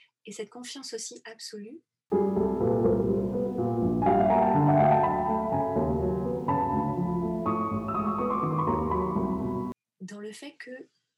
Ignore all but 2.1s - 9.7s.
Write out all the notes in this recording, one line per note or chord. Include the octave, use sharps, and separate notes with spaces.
G3 G#4
C2 G4 A4
A#2 A4 B4
B4
C2 A#4 C5
G3
B3
A#2
A#1
G#5
G3 F5 G5
E5 F#5
A#3 G#5 A#5
G5 A5
D3
E5 F#5
D2 F5 G5
G5 A5
F#3 A5 B5
A3
C#3 G#5 A#5
D#2
F#3
B3
C#3 A5 B5
D2
F3
A3
A2 C#6 D#6
A1
E6
G#3 C#6 D#6
C#6 D#6
B3 C#6 D#6
C6 D6
D#3 C#6
D6
B5 C#6
D#2 A#5 C6
F#3 B5 C#6
C2
B2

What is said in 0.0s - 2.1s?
et cette confiance aussi absolue